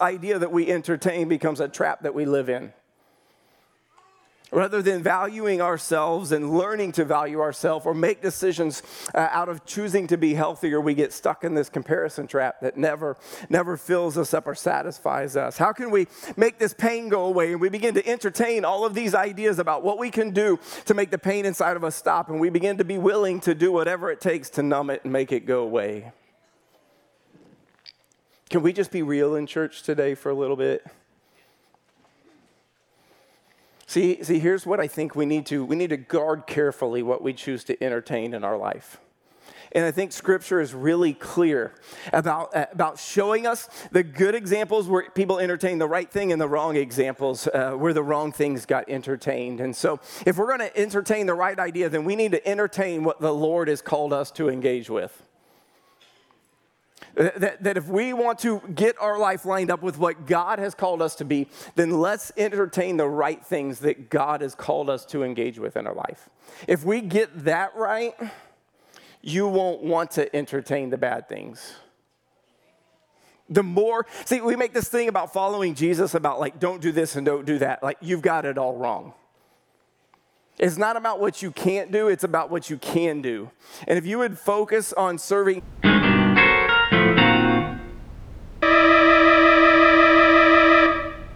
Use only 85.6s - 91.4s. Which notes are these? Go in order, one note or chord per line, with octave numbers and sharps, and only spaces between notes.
G2 D#3 G#3 C4 C#4
G2 B2 D#3 D4
F#4 A4 A#4 C5 C#5
A#4
A2 F3 A3 B3
A#2 D#3 C4 F4 F#4 A#5
E4 D5 D#5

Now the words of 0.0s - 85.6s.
idea that we entertain becomes a trap that we live in rather than valuing ourselves and learning to value ourselves or make decisions uh, out of choosing to be healthier, we get stuck in this comparison trap that never, never fills us up or satisfies us. How can we make this pain go away? And we begin to entertain all of these ideas about what we can do to make the pain inside of us stop, and we begin to be willing to do whatever it takes to numb it and make it go away. Can we just be real in church today for a little bit? See, see, here's what I think we need to we need to guard carefully what we choose to entertain in our life. And I think scripture is really clear about, about showing us the good examples where people entertain the right thing and the wrong examples uh, where the wrong things got entertained. And so, if we're going to entertain the right idea, then we need to entertain what the Lord has called us to engage with. Uh, that, that if we want to get our life lined up with what God has called us to be, then let's entertain the right things that God has called us to engage with in our life. If we get that right, you won't want to entertain the bad things The more, see, we make this thing about following Jesus about like, don't do this and don't do that. Like, you've got it all wrong. It's not about what you can't do, it's about what you can do. And if you would focus on serving